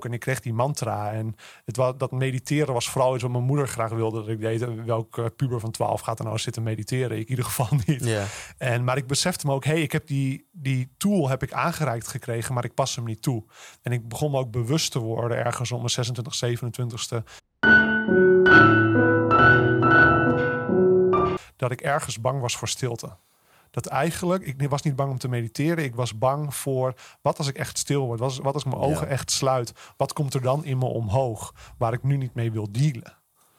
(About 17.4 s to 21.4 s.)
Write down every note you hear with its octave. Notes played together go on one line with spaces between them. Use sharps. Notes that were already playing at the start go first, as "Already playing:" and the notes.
A3 F#6
F#3
F#6
A2 E6
B3
E6
B2 F#6
B3 E6
F#6
E6
B3
F#3
D6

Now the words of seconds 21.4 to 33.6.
dat ik ergens bang was voor stilte. Dat eigenlijk, ik was niet bang om te mediteren. Ik was bang voor wat als ik echt stil word? Wat, als- wat als ik mijn ogen Ja. echt sluit? Wat komt er dan in me omhoog waar ik nu niet mee wil dealen?